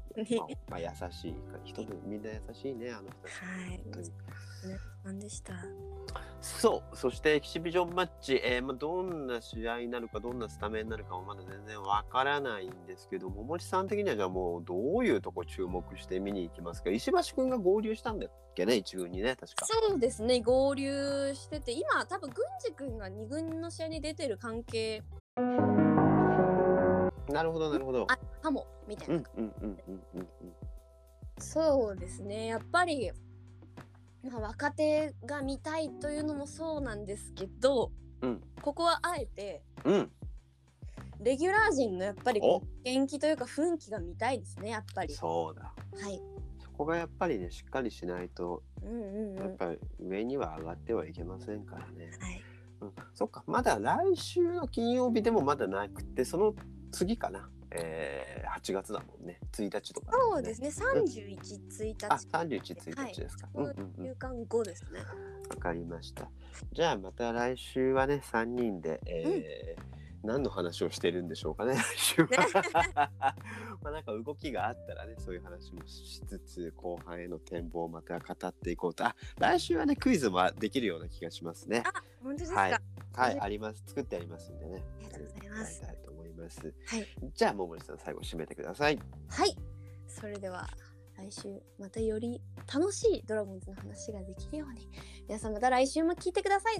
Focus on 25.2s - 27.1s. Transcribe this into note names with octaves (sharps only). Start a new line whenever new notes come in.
B3
G#2
D#3
G#1
F#4
F#3
F#3
F#2